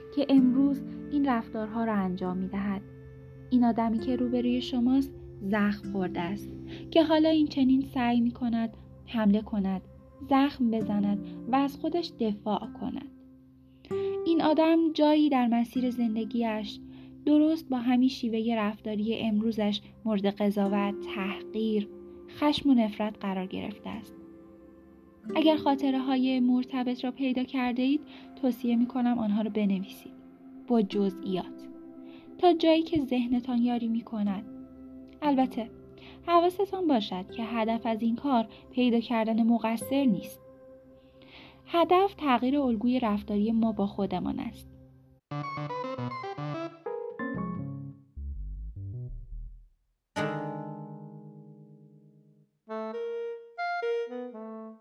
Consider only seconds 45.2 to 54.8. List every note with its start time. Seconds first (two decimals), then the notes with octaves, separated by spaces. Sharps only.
45.31 D3
45.43 C#6
45.57 D3
45.70 B4
45.84 C4
45.98 B2
46.11 C6
46.23 G4
46.38 D3
46.54 E4
46.86 G#4 A#4 B4
47.19 A#3 C4 C#4 C6 A6
47.34 C2 F3 G#3 C#6
47.56 G#2 C#3
48.17 C#2
48.35 G1
48.56 G#1
48.76 G2
48.93 B2
49.08 D1
49.31 D#1
50.16 D3 D#3 G#3 D4
52.69 A3
52.93 A#4
53.58 F5
53.82 A#4
54.09 B3
54.33 A3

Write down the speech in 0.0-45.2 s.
که امروز این رفتارها را انجام می دهد. این آدمی که روبروی شماست زخم خورده است که حالا این چنین سعی می کند حمله کند زخم بزند و از خودش دفاع کند این آدم جایی در مسیر زندگیش درست با همین شیوه رفتاری امروزش مورد قضاوت، تحقیر، خشم و نفرت قرار گرفته است. اگر خاطره های مرتبط را پیدا کرده اید توصیه می کنم آنها را بنویسید با جزئیات تا جایی که ذهنتان یاری می کند. البته حواستان باشد که هدف از این کار پیدا کردن مقصر نیست. هدف تغییر الگوی رفتاری ما با خودمان است.